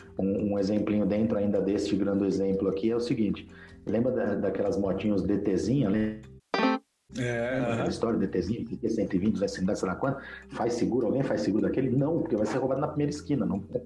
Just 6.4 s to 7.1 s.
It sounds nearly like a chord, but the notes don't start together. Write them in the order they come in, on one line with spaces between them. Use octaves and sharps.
G4 A3 C4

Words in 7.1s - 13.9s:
É, uhum. história do ETzinho, DT 120, 250, sei lá quanto, faz seguro, alguém faz seguro daquele? Não, porque vai ser roubado na primeira esquina, não,